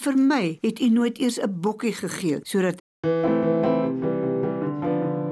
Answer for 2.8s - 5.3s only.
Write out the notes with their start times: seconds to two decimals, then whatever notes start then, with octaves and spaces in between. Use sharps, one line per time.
3.04 E3
3.23 A3 C4 E4
3.42 E3
3.63 A3 C4 E4
3.83 C3
4.02 E3 G3
4.23 C3
4.43 E3 G3
4.62 D3
4.82 F3 B3 D4
5.02 D3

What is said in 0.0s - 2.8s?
vir my het u nooit eers 'n bokkie gegee sodat